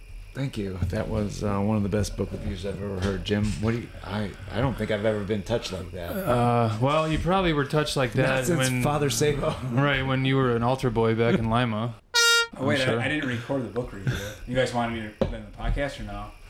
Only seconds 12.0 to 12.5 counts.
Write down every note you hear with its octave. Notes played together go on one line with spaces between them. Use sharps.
A#4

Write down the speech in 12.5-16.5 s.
Oh wait, I'm sure. I, I didn't record the book review. You guys wanted me to put it in the podcast or no?